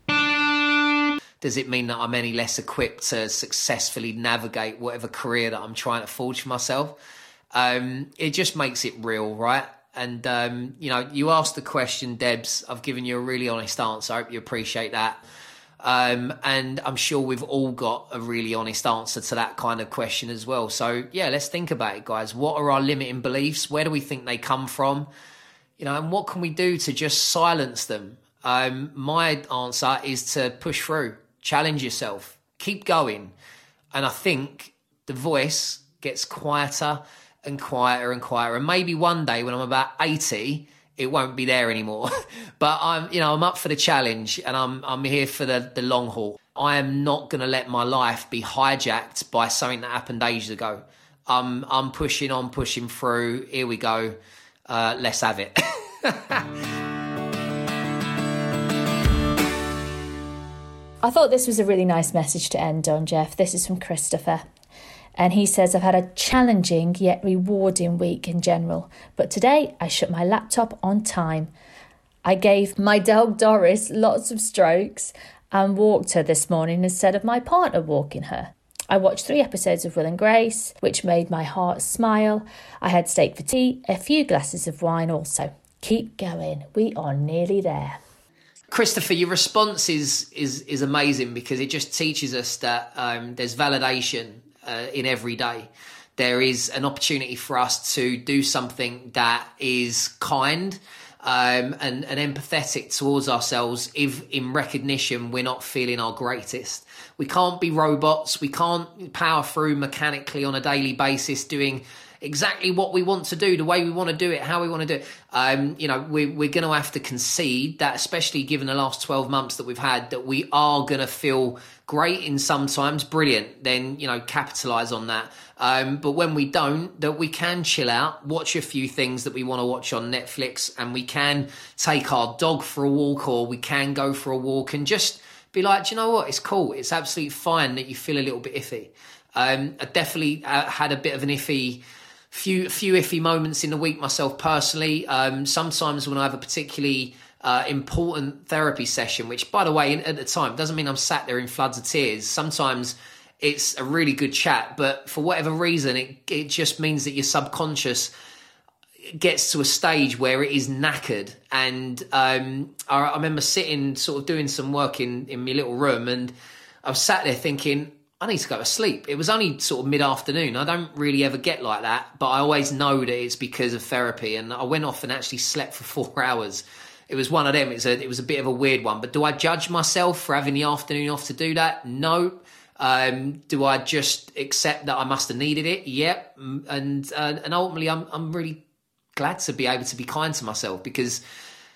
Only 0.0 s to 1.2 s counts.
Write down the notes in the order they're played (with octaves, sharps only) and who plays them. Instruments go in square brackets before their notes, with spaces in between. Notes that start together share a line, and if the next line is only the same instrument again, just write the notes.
[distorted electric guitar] D4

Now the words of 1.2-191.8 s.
does it mean that I'm any less equipped to successfully navigate whatever career that I'm trying to forge for myself. Um, it just makes it real, right? And um, you know, you asked the question, Debs. I've given you a really honest answer. I hope you appreciate that. Um, and I'm sure we've all got a really honest answer to that kind of question as well. So, yeah, let's think about it, guys. What are our limiting beliefs? Where do we think they come from? You know, and what can we do to just silence them? Um, my answer is to push through, challenge yourself, keep going. And I think the voice gets quieter and quieter and quieter. And maybe one day when I'm about 80, it won't be there anymore. but I'm, you know, I'm up for the challenge and I'm, I'm here for the, the long haul. I am not going to let my life be hijacked by something that happened ages ago. I'm, I'm pushing on, pushing through. Here we go. Uh, let's have it. I thought this was a really nice message to end on, Jeff. This is from Christopher. And he says, I've had a challenging yet rewarding week in general, but today I shut my laptop on time. I gave my dog Doris lots of strokes and walked her this morning instead of my partner walking her. I watched three episodes of Will and Grace, which made my heart smile. I had steak for tea, a few glasses of wine also. Keep going, we are nearly there. Christopher, your response is is is amazing because it just teaches us that um, there's validation uh, in every day. There is an opportunity for us to do something that is kind um, and, and empathetic towards ourselves if in recognition we're not feeling our greatest. We can't be robots. We can't power through mechanically on a daily basis doing exactly what we want to do, the way we want to do it, how we want to do it. Um, you know, we, we're going to have to concede that, especially given the last 12 months that we've had, that we are going to feel great in sometimes, brilliant, then, you know, capitalize on that. Um, but when we don't, that we can chill out, watch a few things that we want to watch on Netflix, and we can take our dog for a walk or we can go for a walk and just be like, do you know what? It's cool. It's absolutely fine that you feel a little bit iffy. Um, I definitely uh, had a bit of an iffy few few iffy moments in the week myself personally. Um, sometimes when I have a particularly uh, important therapy session, which by the way, at the time doesn't mean I'm sat there in floods of tears. Sometimes it's a really good chat, but for whatever reason, it it just means that your subconscious gets to a stage where it is knackered. And um, I, I remember sitting, sort of doing some work in in my little room, and I was sat there thinking, I need to go to sleep. It was only sort of mid afternoon. I don't really ever get like that, but I always know that it's because of therapy. And I went off and actually slept for four hours. It was one of them. A, it was a bit of a weird one. But do I judge myself for having the afternoon off to do that? No. Um, do I just accept that I must have needed it? Yep. And uh, and ultimately, I'm I'm really glad to be able to be kind to myself because